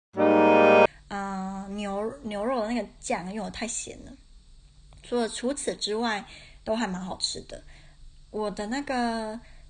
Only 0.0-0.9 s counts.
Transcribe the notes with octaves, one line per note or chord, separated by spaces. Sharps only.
G#2 G3 A#3 D#4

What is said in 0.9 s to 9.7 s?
嗯、牛牛肉的那个酱用的太咸了。除了除此之外，都还蛮好吃的。我的那个